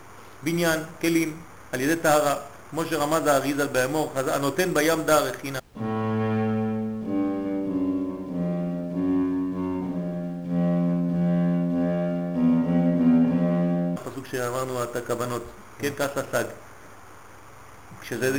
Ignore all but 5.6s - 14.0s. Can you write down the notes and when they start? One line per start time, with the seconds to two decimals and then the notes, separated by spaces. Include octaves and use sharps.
5.78 A2
7.03 G2
7.66 F#2
8.29 F2
8.91 F#2
9.53 F#2
9.84 F2
10.47 F2
11.10 F2
11.72 F2
12.35 E2
12.65 F2
12.97 E2
13.28 F2